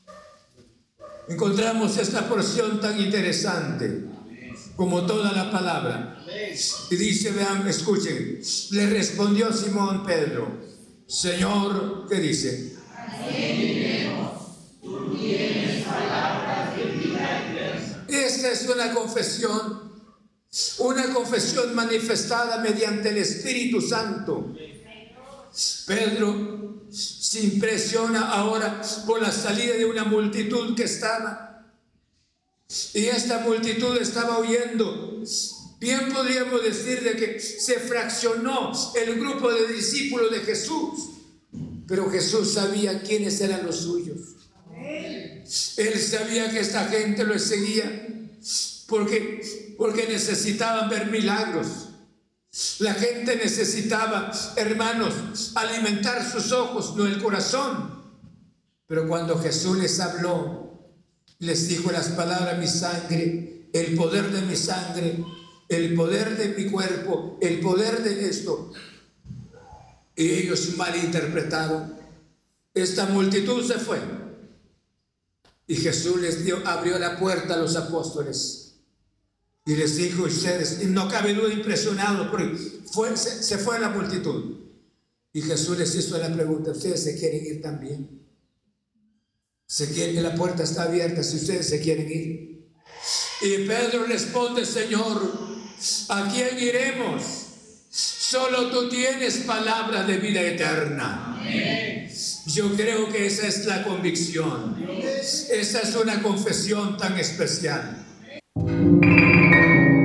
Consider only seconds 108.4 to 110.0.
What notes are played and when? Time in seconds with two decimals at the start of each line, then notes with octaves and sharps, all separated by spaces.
108.56 A1
108.79 G2 D3 F3
109.02 A1 D7
109.11 E7
109.18 D7
109.26 G2 D3 F3
109.33 D7
109.43 C#7
109.49 E2 A#6
109.62 C#7
109.72 C#3 G3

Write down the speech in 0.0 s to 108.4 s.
encontramos esta porción tan interesante como toda la palabra. Y dice, vean, escuchen, le respondió Simón Pedro, Señor, ¿qué dice? Esta es una confesión, una confesión manifestada mediante el Espíritu Santo. Pedro se impresiona ahora por la salida de una multitud que estaba. Y esta multitud estaba oyendo. Bien podríamos decir de que se fraccionó el grupo de discípulos de Jesús. Pero Jesús sabía quiénes eran los suyos. Él sabía que esta gente lo seguía porque, porque necesitaban ver milagros. La gente necesitaba, hermanos, alimentar sus ojos, no el corazón. Pero cuando Jesús les habló, les dijo las palabras, mi sangre, el poder de mi sangre, el poder de mi cuerpo, el poder de esto. Y ellos malinterpretaron. Esta multitud se fue. Y Jesús les dio, abrió la puerta a los apóstoles. Y les dijo, ustedes, y no cabe duda impresionado, porque fue, se, fue la multitud. Y Jesús les hizo la pregunta, ¿ustedes se quieren ir también? Se quieren, la puerta está abierta si ustedes se quieren ir. Y Pedro responde, Señor, ¿a quién iremos? Solo tú tienes palabra de vida eterna. Yo creo que esa es la convicción. Esa es una confesión tan especial.